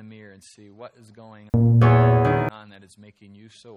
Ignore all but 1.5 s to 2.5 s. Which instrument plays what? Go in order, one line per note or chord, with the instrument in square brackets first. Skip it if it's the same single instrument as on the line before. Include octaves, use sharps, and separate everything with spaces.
[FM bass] A#2
[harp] E2 C#5
D#3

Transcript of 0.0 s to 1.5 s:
mirror and see what is going